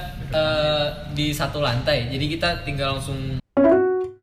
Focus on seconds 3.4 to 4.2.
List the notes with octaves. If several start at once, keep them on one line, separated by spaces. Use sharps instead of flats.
C#4
E4
F#4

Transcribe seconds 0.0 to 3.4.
eh, di satu lantai, jadi kita tinggal langsung